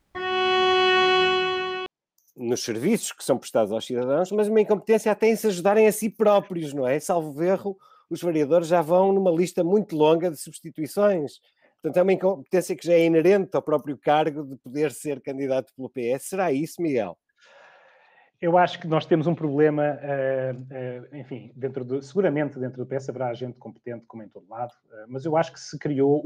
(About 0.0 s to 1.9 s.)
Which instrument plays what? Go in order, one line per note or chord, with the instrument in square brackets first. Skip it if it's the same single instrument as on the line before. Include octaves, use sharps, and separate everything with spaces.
[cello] F#4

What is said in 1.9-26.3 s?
nos serviços que são prestados aos cidadãos, mas uma incompetência até em se ajudarem a si próprios, não é? Salvo erro, os vereadores já vão numa lista muito longa de substituições. Portanto, é uma incompetência que já é inerente ao próprio cargo de poder ser candidato pelo PS. Será isso, Miguel? Eu acho que nós temos um problema, uh, uh, enfim, dentro do, seguramente dentro do PS haverá gente competente, como em todo lado, uh, mas eu acho que se criou